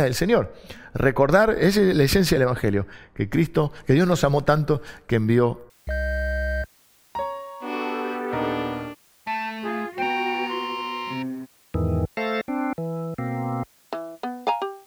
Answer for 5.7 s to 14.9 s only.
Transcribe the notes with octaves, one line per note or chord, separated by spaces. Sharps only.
C2 D#5 G6
C#5 A#5
B3 D4 F#4 G4 A4
D#1 D4 D#4 A#4
A3 A5
F4 G#4
B3 F#4 C5 G5 A#5
C6
C3
E2 G#2 D#3 E3
A3 A4 C5 F5 A6 A#6
C4 D4
E3
B2 A#3 C4
E3
B3
F5 G#5 A#5
G4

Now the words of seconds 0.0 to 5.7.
del Señor. Recordar, esa es la esencia del Evangelio, que Cristo, que Dios nos amó tanto que envió